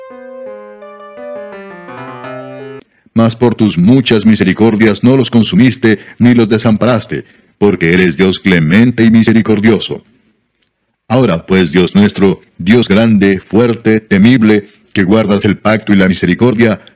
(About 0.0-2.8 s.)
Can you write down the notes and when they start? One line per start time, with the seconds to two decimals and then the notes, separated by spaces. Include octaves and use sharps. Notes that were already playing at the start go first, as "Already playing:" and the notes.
Already playing: C5
0.10 B3
0.46 G#3
0.82 D5
1.00 D5
1.17 B3
1.35 G#3
1.52 G3
1.70 F3
1.88 B2 C5
1.97 C3 B4
2.06 B2 C5
2.15 D5
2.24 C3 D#5
2.42 D5
2.59 G#4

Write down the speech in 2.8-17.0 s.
Mas por tus muchas misericordias no los consumiste ni los desamparaste, porque eres Dios clemente y misericordioso. Ahora pues, Dios nuestro, Dios grande, fuerte, temible, que guardas el pacto y la misericordia,